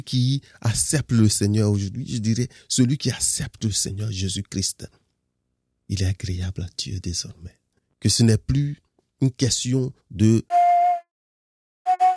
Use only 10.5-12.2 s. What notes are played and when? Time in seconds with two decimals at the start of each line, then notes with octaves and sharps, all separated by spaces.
10.51 F5
11.87 F#5
12.00 F#5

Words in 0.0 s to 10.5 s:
qui accepte le Seigneur aujourd'hui, je dirais, celui qui accepte le Seigneur Jésus-Christ, il est agréable à Dieu désormais. Que ce n'est plus une question de